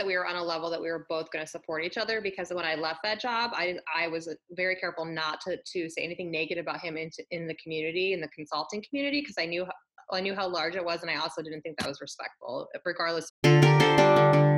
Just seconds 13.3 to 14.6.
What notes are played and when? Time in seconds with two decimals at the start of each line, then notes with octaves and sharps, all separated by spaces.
13.44 D3 F4 A4
13.62 D3 G4 A#4
13.80 D3 A4 C5
13.98 G3 D4
14.16 D3
14.33 D3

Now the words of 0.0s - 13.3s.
that we were on a level that we were both going to support each other because when I left that job, I I was very careful not to to say anything negative about him into in the community in the consulting community because I knew I knew how large it was, and I also didn't think that was respectful, regardless